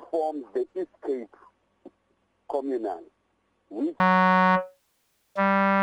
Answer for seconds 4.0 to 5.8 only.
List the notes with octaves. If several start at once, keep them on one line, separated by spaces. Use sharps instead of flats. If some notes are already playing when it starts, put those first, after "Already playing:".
Already playing: F#3
G3